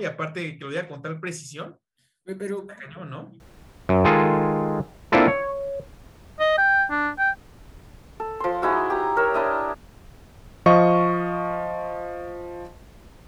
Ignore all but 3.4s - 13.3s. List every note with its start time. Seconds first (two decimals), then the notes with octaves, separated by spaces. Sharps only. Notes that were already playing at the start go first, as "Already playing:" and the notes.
3.89 F#2
4.04 D#3 G#3 F4 G#4 A4
5.12 A#3 C4 D4 E4 F4 A4
5.28 C#5
6.40 D#5
6.58 G5
6.90 D4
7.19 G5
8.20 A4
8.40 F3 C6
8.62 G#3 D#4 E4 F#4
8.90 G4 A#5
9.16 A#4 C#5 E5
9.34 D4 E4 D#5
10.66 F3 D#5 F5 C#6